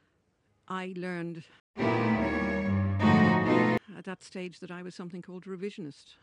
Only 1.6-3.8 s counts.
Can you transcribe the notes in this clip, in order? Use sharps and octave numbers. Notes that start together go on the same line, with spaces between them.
A#2 D#3 A3 B3 E4 G4
D#2 G3 C#5
G2
A2 D3 F3 G#3 D#4 F#4
B2 A3 D#4 F4 A4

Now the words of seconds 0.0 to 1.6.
I learned